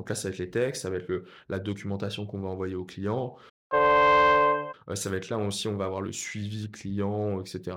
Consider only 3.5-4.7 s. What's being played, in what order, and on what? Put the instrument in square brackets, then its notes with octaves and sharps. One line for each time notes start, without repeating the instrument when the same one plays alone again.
[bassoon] D3 [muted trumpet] C5